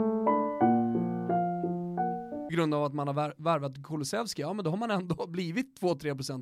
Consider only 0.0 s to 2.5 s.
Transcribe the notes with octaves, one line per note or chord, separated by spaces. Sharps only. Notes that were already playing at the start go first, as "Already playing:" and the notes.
Already playing: G#3 A3
D4 B5
A#2 F#5
F3
F3 F5
F3
A#3 F#5
D4